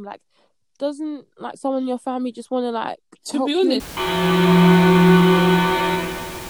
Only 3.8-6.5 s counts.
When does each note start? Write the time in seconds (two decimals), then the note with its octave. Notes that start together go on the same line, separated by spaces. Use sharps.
3.97 E2 E3 F3 F#4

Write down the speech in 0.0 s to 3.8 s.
Like, doesn't like someone in your family just want to like to be you a honest,